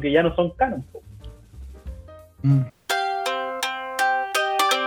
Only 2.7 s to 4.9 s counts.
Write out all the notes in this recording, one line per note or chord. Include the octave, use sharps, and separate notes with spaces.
G4 F5
C4
C4
G4
G4 D#5
D5
C4